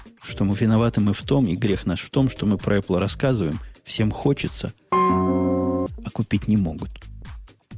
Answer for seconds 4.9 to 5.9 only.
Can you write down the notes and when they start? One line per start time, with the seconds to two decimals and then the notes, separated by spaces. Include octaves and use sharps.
4.92 F#3 C6
5.09 F#2
5.27 C4
5.44 C4
5.63 C4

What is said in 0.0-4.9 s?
что мы виноваты мы в том, и грех наш в том, что мы про Apple рассказываем, всем хочется,